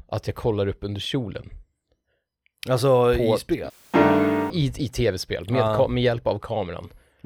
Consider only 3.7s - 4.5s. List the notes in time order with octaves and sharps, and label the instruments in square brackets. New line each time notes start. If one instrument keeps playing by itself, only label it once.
[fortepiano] G2 D3 D#3 G3 A3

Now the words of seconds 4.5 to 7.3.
I, i tv-spel, med, Ah. med hjälp av kameran.